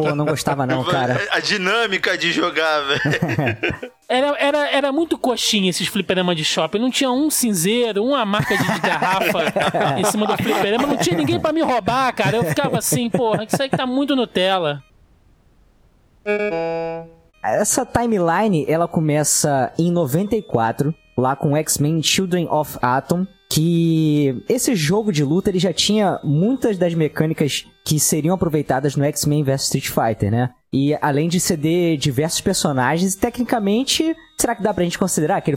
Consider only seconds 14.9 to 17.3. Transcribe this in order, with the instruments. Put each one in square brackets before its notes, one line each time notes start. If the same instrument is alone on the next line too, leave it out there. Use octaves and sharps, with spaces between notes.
[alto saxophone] G#3
G#3
E3